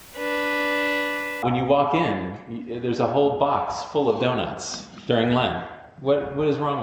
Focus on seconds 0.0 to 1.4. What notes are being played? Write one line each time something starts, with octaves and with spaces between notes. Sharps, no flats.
D4 B4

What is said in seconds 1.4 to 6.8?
when you walk in, there's a whole box full of donuts during Lent. What what is wrong